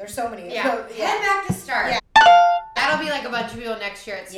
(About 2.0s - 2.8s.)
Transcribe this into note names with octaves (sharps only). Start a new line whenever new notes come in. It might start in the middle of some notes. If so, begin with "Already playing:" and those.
A5
F#6
F5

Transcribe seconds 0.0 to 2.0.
There's so many. Yeah. So, Head back to start. Yeah.